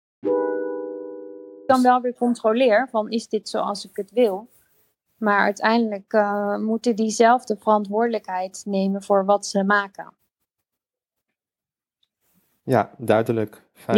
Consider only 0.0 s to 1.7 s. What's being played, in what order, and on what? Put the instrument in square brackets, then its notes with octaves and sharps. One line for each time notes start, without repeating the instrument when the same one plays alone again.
[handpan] D4 D#4 G4 G#4 A#4 B4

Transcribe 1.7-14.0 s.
ik dan wel weer controleer van is dit zoals ik het wil. Maar uiteindelijk uh, moeten die zelf de verantwoordelijkheid nemen voor wat ze maken. Ja, duidelijk. Fijn.